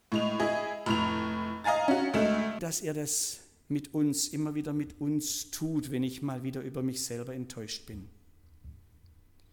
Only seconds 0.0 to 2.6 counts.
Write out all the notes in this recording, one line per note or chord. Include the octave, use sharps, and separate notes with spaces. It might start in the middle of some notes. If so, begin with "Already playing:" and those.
A2 G#3 F7
E4 G#4 D#5
F1 A2 F7
D#5 F5 G#5 A#5 A6
C#4 F#4
D2 G#3 A3 E7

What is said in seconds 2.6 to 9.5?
dass er das mit uns, immer wieder mit uns tut, wenn ich mal wieder über mich selber enttäuscht bin.